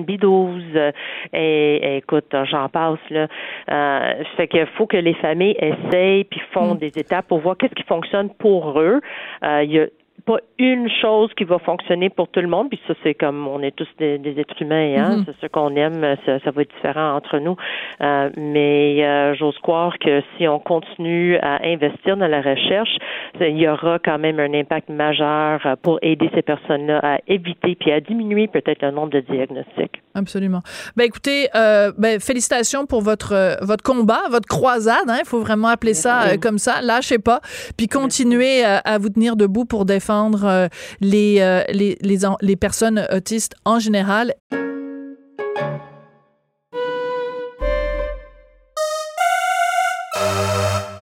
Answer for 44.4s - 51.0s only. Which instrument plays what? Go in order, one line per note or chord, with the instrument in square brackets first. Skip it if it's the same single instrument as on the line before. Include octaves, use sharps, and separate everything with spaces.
[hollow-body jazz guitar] C#4 A#4 C#5
G#4 C#5
D2 C#5 D5 G#5
[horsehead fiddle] B4
[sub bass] F1 [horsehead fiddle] C5 D5
[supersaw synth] D#5
F5 F#5
G2 D#5 E6